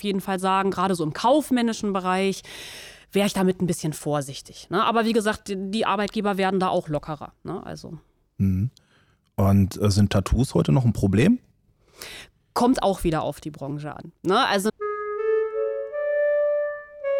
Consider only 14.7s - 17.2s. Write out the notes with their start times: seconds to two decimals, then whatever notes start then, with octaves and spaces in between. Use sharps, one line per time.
14.81 G#4
15.17 A4
15.54 C#5
15.91 D5
17.03 C#5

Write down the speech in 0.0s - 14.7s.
jeden Fall sagen, gerade so im kaufmännischen Bereich, wäre ich damit ein bisschen vorsichtig. Ne? Aber wie gesagt, die Arbeitgeber werden da auch lockerer. Ne? Also. Mhm. Und äh, sind Tattoos heute noch ein Problem? Kommt auch wieder auf die Branche an. Ne? Also